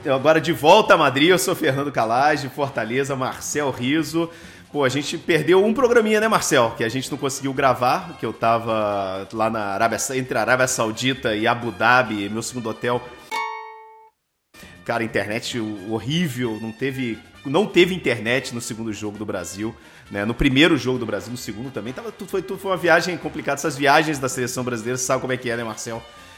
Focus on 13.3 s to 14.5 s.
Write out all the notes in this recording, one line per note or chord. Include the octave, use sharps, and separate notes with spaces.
A4 A#5 C#6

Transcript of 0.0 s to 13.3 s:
Agora de volta a Madrid, eu sou Fernando Calais, de Fortaleza, Marcel Riso. Pô, a gente perdeu um programinha, né, Marcel? Que a gente não conseguiu gravar, que eu tava lá na Arábia, entre a Arábia Saudita e Abu Dhabi, meu segundo hotel.